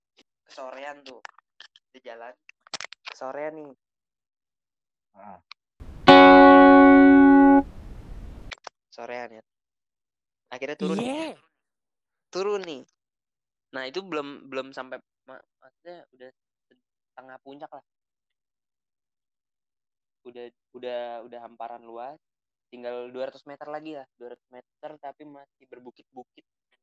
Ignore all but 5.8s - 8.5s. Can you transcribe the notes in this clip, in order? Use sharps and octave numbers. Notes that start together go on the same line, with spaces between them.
C#4 F#4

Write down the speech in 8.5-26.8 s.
sorean ya. Akhirnya turun. Iya. turun nih. Nah itu belum belum sampai ma- maksudnya udah tengah puncak lah. Udah udah udah hamparan luas. Tinggal 200 meter lagi lah. 200 meter tapi masih berbukit-bukit.